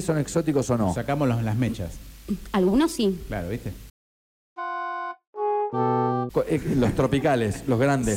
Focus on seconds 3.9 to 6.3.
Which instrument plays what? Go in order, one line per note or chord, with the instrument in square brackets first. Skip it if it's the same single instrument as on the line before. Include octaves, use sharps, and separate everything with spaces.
[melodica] F4 F#5
[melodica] F#4 [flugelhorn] G#4
[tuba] B2 [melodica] G4 [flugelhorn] A4